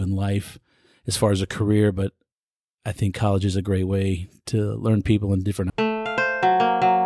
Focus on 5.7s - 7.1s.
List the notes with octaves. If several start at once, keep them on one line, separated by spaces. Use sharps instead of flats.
A3
F5
C5
F#3
A#3
F#3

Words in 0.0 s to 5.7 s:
in life as far as a career, but I think college is a great way to learn people and different